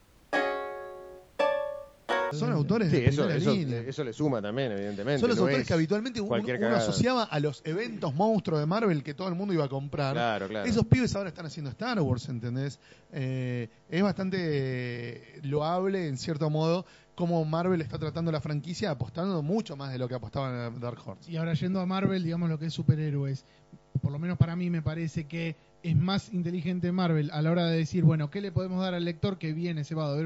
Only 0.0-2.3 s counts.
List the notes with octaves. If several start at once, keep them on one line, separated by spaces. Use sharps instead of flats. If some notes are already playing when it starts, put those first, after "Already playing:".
C#4 F#4 G#4 D#5 G#5
C#5 D5 A5
B3 F#4 A#4 C5 C#5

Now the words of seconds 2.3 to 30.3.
son obviamente. autores Sí, de eso, primera eso, línea. eso le suma también, evidentemente. Son los no autores es que habitualmente uno, asociaba a los eventos monstruos de Marvel que todo el mundo iba a comprar. Claro, claro. Esos pibes ahora están haciendo Star Wars, ¿entendés? Eh, es bastante loable, en cierto modo, cómo Marvel está tratando la franquicia apostando mucho más de lo que apostaba en Dark Horse. Y ahora yendo a Marvel, digamos lo que es superhéroes, por lo menos para mí me parece que es más inteligente Marvel a la hora de decir, bueno, ¿qué le podemos dar al lector que viene, se va a ver